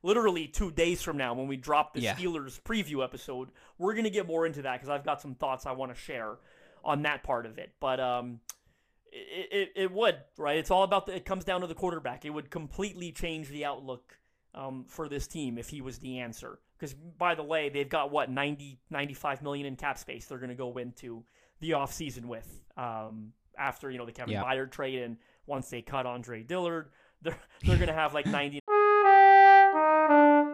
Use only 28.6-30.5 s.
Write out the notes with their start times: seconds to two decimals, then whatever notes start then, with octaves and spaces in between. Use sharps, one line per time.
28.69 G#4
29.04 G4
29.74 D#4
30.08 D4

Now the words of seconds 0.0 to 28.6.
Literally two days from now, when we drop the Yeah. Steelers preview episode, we're gonna get more into that because I've got some thoughts I want to share on that part of it. But um, it, it it would right. It's all about the. It comes down to the quarterback. It would completely change the outlook um, for this team if he was the answer. Because by the way, they've got what 90, 95 million in cap space. They're going to go into the offseason with um, after you know the Kevin Yeah. Byard trade and once they cut Andre Dillard, they're they're going to have like 90,